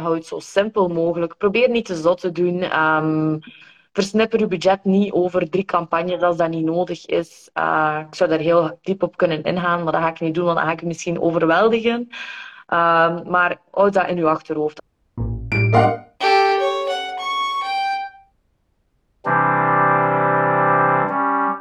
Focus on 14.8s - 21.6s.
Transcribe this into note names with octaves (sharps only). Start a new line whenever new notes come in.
A1 A#2
A2 G3 D7
A#3 D5 D#5 F5 F#5 C6
G4 A4
C#5
F#5
C#6
G5
C3 E3 G3 C4 D4
G3 C#4